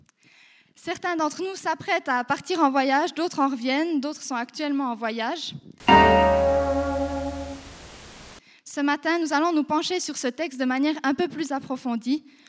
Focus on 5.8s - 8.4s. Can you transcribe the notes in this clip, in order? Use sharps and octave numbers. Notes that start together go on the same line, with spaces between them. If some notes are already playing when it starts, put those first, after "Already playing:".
D#2 G3 A3 C#4 D#4 F5 F#5 A#5